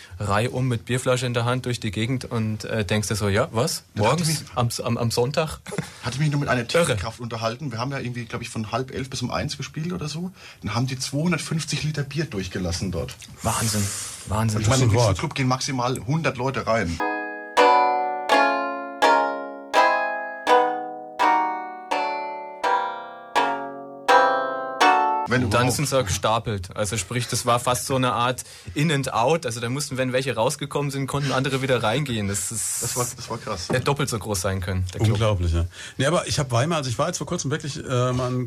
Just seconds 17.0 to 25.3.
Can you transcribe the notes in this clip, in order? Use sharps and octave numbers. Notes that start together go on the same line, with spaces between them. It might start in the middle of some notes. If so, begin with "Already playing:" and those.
Already playing: G#3 B3 D#4 G#4
B2 F#3 B3 D4
A3 C#4 F4
G#3 C#4 F4 A#4
G#3 C4 E4 G#4
D#3 G#3 B3
G3 A#3 D#4 F#4
F#3 A3 D4
C3 E3 G3 A#3
C#3 F#3 A#3
C#3 E3 G3 C4
A#3 D4 F#4 A4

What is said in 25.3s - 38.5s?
Wenn Und dann überhaupt. sind sie auch gestapelt. Also sprich, das war fast so eine Art In and Out. Also da mussten, wenn welche rausgekommen sind, konnten andere wieder reingehen. Das ist das war, das war krass. hätte doppelt so groß sein können. Der Club. Unglaublich, ja. Nee, aber ich habe Weimar, also ich war jetzt vor kurzem wirklich äh, mal einen